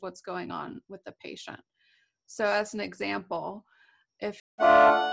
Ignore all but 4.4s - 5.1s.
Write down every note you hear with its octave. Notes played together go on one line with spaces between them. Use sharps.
A3 D4 F4 F#5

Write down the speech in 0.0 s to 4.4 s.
what's going on with the patient. So, as an example, if